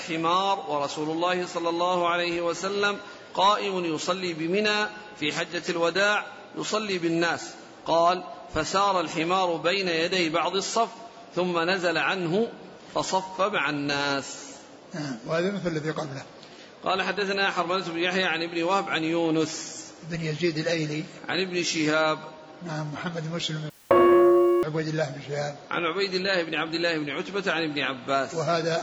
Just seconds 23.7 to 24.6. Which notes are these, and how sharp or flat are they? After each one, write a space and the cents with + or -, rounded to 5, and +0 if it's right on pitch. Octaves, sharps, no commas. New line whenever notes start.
F4 +10 C#5 +0